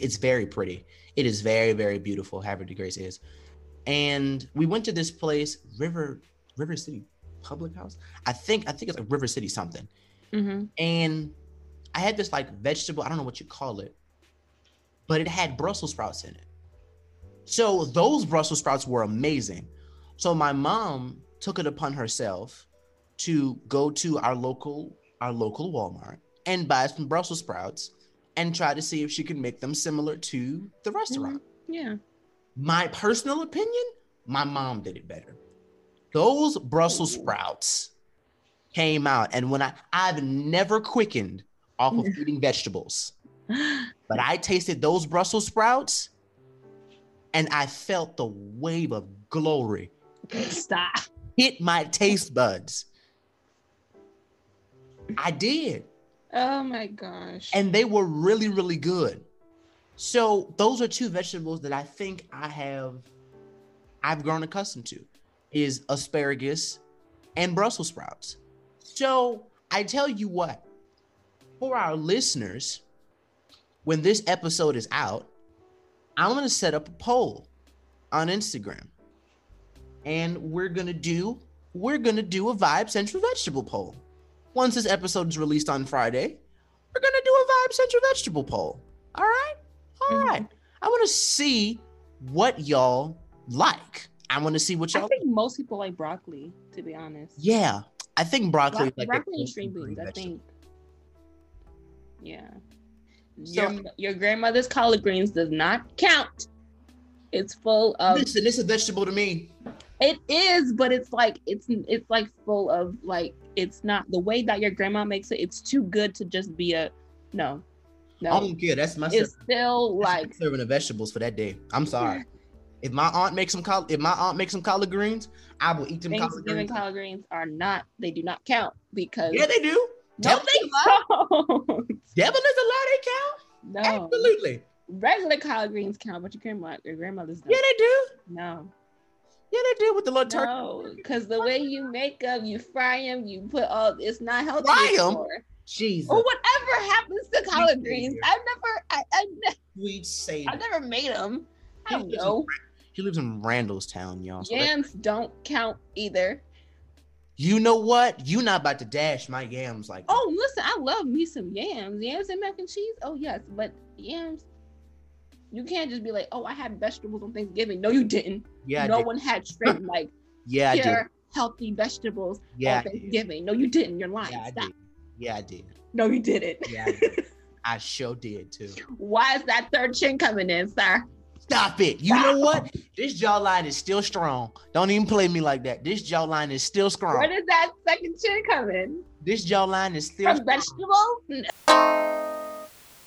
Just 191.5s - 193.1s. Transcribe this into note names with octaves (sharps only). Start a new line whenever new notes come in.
A3 C4 D#4